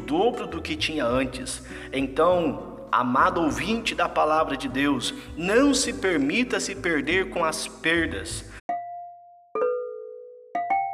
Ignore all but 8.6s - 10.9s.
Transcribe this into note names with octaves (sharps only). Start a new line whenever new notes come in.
F5
A4
B4
F5
G5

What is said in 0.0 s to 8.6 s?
dobro do que tinha antes. Então, Amado ouvinte da palavra de Deus, não se permita se perder com as perdas,